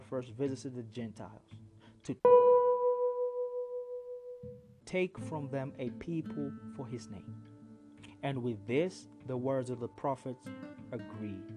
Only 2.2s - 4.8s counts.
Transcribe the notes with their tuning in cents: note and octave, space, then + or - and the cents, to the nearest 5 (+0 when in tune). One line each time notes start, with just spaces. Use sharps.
B4 -5